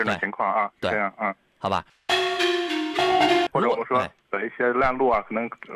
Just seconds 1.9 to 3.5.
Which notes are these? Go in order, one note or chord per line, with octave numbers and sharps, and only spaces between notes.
F#4 F5
F4
D#4
G#4
F#4 F5
F#5
D#4 F5
F4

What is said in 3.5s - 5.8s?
或者我们说在一些烂路啊，可能